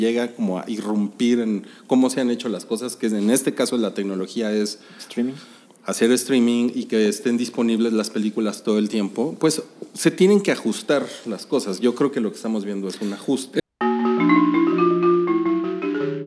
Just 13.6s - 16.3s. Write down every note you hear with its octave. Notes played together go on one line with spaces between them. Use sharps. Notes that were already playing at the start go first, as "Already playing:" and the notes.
A#3 F#4
A#3
F#4
F3 D4
D#4
D4
D4 E4
F#4
F3
F4
F3
F4
F3
A3 E4
F#3 E4
F#3 F#4
D4 G4
G#4
D#3 G4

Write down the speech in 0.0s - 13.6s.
llega como a irrumpir en cómo se han hecho las cosas, que en este caso la tecnología es Streaming. Hacer streaming y que estén disponibles las películas todo el tiempo, pues se tienen que ajustar las cosas. Yo creo que lo que estamos viendo es un ajuste.